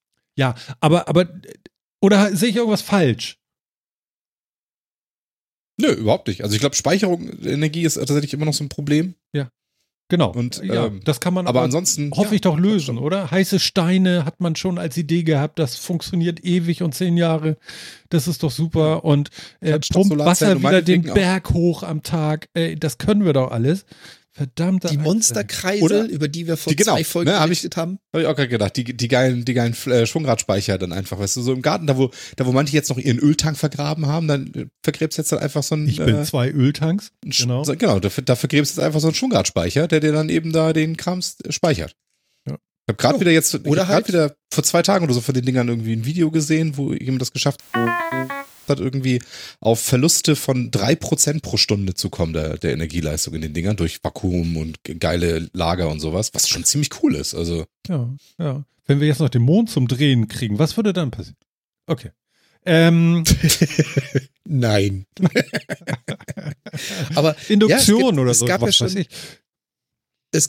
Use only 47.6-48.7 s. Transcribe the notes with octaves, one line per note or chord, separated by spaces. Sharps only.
A#2 F#4
F4
E4
C3 E4
C#4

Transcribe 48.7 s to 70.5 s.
hat, irgendwie auf Verluste von drei Prozent pro Stunde zu kommen, der, der Energieleistung in den Dingern, durch Vakuum und ge- geile Lager und sowas, was schon ziemlich cool ist. Also, Ja, ja. Wenn wir jetzt noch den Mond zum Drehen kriegen, was würde dann passieren? Okay. Ähm, Nein. Aber Induktion Ja, es gibt- oder es so. gab ja was weiß schon-. Es